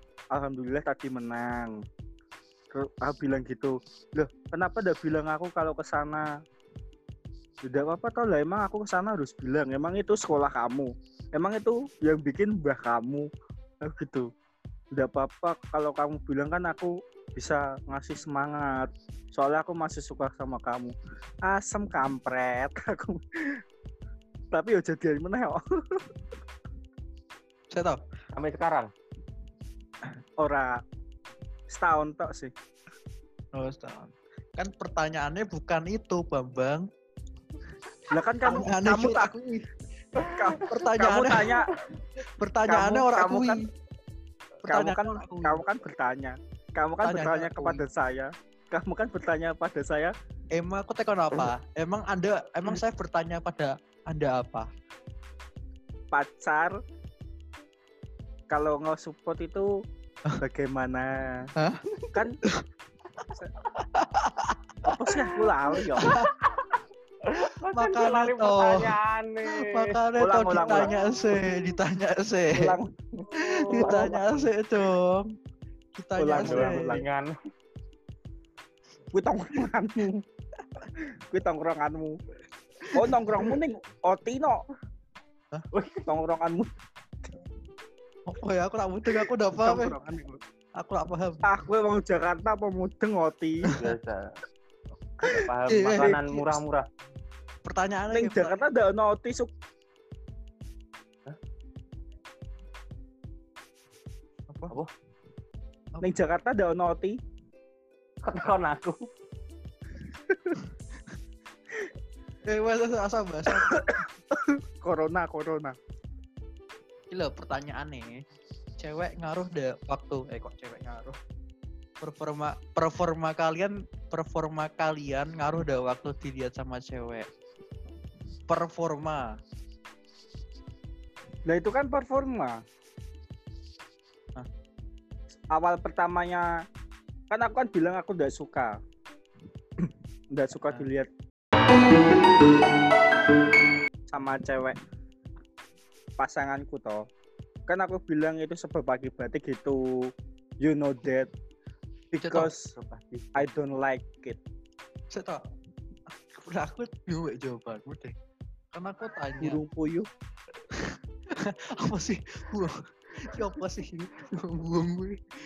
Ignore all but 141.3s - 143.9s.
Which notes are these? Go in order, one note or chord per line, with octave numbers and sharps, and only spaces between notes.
A#1
B3
E3
F#4
A#5
D3
F#5
E5
G6
D3
C#7